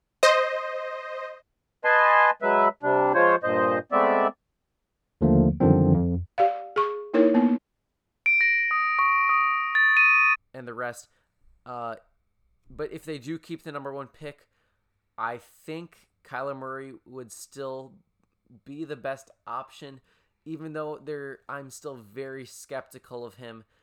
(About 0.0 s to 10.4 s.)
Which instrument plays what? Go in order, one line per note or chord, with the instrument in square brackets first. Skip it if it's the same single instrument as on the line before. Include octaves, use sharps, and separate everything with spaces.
[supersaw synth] C5 D#5
[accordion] B4 D#5 G#5 A5 C6
F#3 G#3 B4 E5
C3 G3 D4
F3 G#3 F4 C5 C#5
G2 A#2 C5 D#5
G#3 A3 B3 C4 D5 E5
[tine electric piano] D#2 D3 F3 A3 A#3
F#2 D3 D#3 F3 G3 C4
F2
[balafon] G4 D5 F5
G#4 C#6
A#3 D#4 E4 A#4 C#5
A#3 B3
[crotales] D7
A#6
D#6
C#6
D#6
A6
D#7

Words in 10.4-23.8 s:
and the rest. Uh, but if they do keep the number one pick, I think Kyler Murray would still be the best option, even though there I'm still very skeptical of him.